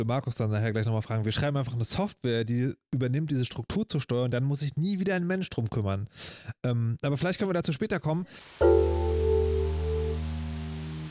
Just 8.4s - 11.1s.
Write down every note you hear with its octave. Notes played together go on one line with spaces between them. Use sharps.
D#2 F4 G4 A4 B4 C#5